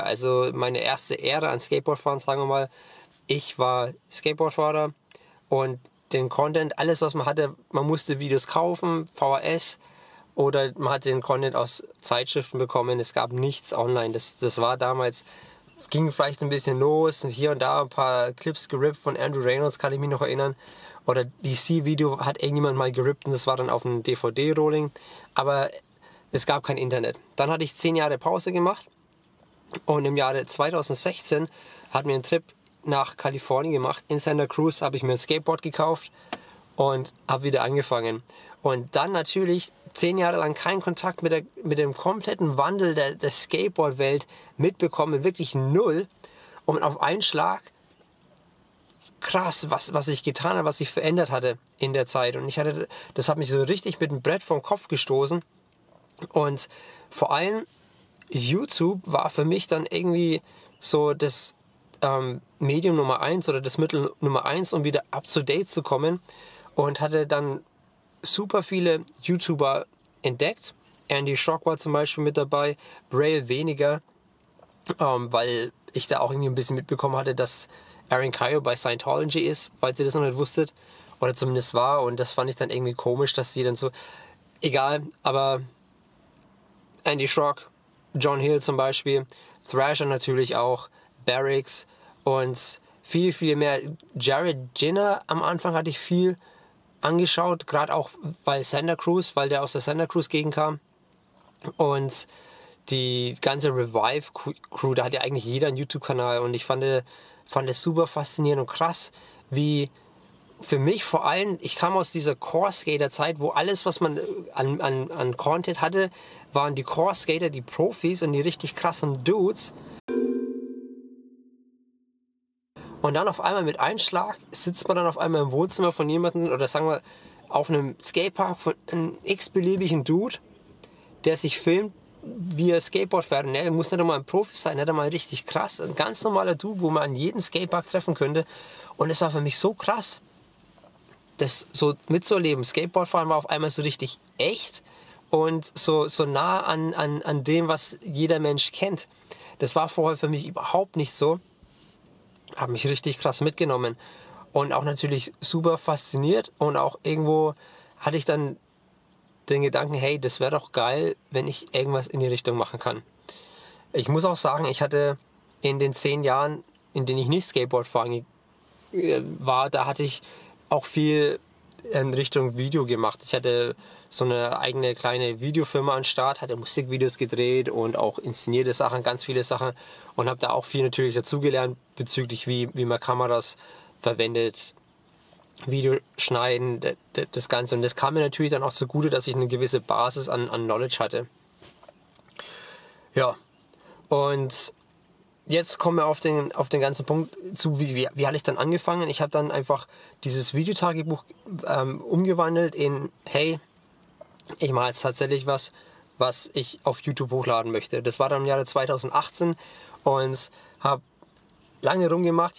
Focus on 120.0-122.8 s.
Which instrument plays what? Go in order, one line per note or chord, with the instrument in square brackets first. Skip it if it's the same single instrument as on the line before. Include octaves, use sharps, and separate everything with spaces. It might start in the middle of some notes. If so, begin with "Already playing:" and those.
[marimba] B3 C4 F4 G4 A4 A#4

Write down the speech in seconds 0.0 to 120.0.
Also meine erste Ära an Skateboardfahren, sagen wir mal. Ich war Skateboardfahrer und den Content, alles was man hatte, man musste Videos kaufen, VHS oder man hat den Content aus Zeitschriften bekommen. Es gab nichts online. Das, das war damals ging vielleicht ein bisschen los. Hier und da ein paar Clips gerippt von Andrew Reynolds, kann ich mich noch erinnern. Oder DC-Video hat irgendjemand mal gerippt und das war dann auf einem DVD-Rolling. Aber es gab kein Internet. Dann hatte ich zehn Jahre Pause gemacht und im Jahre 2016 hat mir ein Trip nach Kalifornien gemacht. In Santa Cruz habe ich mir ein Skateboard gekauft und habe wieder angefangen. Und dann natürlich zehn Jahre lang keinen Kontakt mit, der, mit dem kompletten Wandel der, der Skateboard-Welt mitbekommen, wirklich null. Und auf einen Schlag krass, was, was ich getan habe, was sich verändert hatte in der Zeit. Und ich hatte, das hat mich so richtig mit dem Brett vom Kopf gestoßen. Und vor allem YouTube war für mich dann irgendwie so das ähm, Medium Nummer eins oder das Mittel Nummer eins, um wieder up to date zu kommen. Und hatte dann super viele YouTuber entdeckt. Andy Schock war zum Beispiel mit dabei, Braille weniger, ähm, weil ich da auch irgendwie ein bisschen mitbekommen hatte, dass Aaron Kyo bei Scientology ist, falls ihr das noch nicht wusstet, oder zumindest war. Und das fand ich dann irgendwie komisch, dass sie dann so egal, aber Andy Schrock, John Hill zum Beispiel, Thrasher natürlich auch, Barracks und viel, viel mehr. Jared Jenner am Anfang hatte ich viel angeschaut, gerade auch weil Santa Cruz, weil der aus der Santa Cruz Gegend kam. Und die ganze Revive Crew, da hat ja eigentlich jeder einen YouTube-Kanal und ich fand, fand es super faszinierend und krass, wie für mich vor allem, ich kam aus dieser Core Skater Zeit, wo alles, was man an, an, an Content hatte, waren die Core Skater, die Profis und die richtig krassen Dudes.